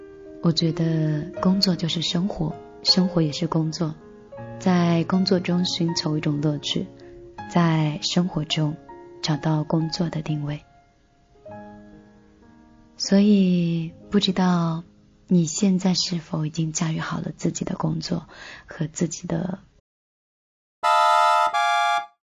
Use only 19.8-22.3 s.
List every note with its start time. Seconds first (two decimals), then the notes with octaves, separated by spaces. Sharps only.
20.84 D#5 F5 A5 B5 E6
21.54 F5 G#5 D6